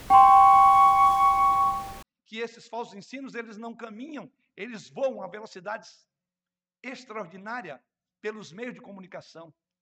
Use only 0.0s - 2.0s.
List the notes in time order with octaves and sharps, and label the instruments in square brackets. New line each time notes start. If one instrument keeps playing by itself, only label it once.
[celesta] G5 C6 [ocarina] C#6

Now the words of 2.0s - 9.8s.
que esses falsos ensinos, eles não caminham, eles voam a velocidades extraordinária pelos meios de comunicação.